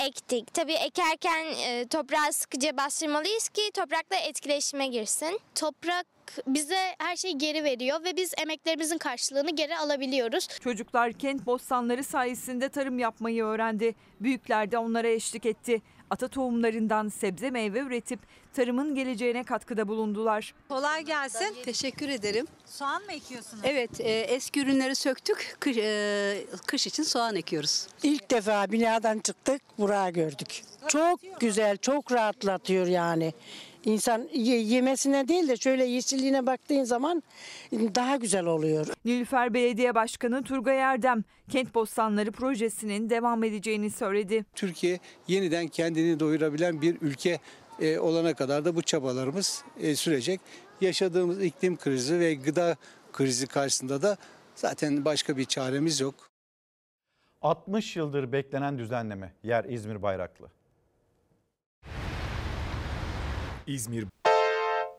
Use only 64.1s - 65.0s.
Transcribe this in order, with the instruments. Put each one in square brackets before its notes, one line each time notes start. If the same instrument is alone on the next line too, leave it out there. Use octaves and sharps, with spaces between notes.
[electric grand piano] A4 C5 D#5 F5 A5 C6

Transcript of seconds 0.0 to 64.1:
ektik. Tabii ekerken e, toprağı sıkıca bastırmalıyız ki toprakla etkileşime girsin. Toprak bize her şeyi geri veriyor ve biz emeklerimizin karşılığını geri alabiliyoruz. Çocuklar kent bostanları sayesinde tarım yapmayı öğrendi. Büyükler de onlara eşlik etti. Ata tohumlarından sebze meyve üretip tarımın geleceğine katkıda bulundular. Kolay gelsin. Teşekkür ederim. Soğan mı ekiyorsunuz? Evet, e, eski ürünleri söktük. Kış, e, kış için soğan ekiyoruz. İlk defa binadan çıktık, buraya gördük. Çok güzel, çok rahatlatıyor yani. İnsan ye- yemesine değil de şöyle yeşilliğine baktığın zaman daha güzel oluyor. Nilüfer Belediye Başkanı Turgay Erdem kent bostanları projesinin devam edeceğini söyledi. Türkiye yeniden kendini doyurabilen bir ülke e, olana kadar da bu çabalarımız e, sürecek. Yaşadığımız iklim krizi ve gıda krizi karşısında da zaten başka bir çaremiz yok. 60 yıldır beklenen düzenleme yer İzmir Bayraklı. İzmir